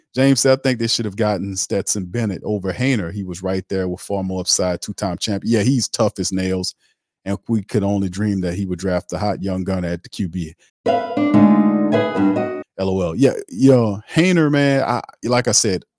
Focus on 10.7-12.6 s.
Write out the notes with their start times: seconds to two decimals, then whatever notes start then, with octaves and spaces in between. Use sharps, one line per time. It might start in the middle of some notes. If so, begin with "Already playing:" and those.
10.86 B4 E5 F5
11.17 D4
11.34 D3 G#3 A3 D4 D#4 F4
11.92 G#4 B4 E5 G#5
12.15 G2 F#4 B4
12.36 F#4 D#5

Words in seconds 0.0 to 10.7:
James said, I think they should have gotten Stetson Bennett over Haener. He was right there with far more upside, two time champion. Yeah, he's tough as nails and we could only dream that he would draft the hot young gunner at the QB.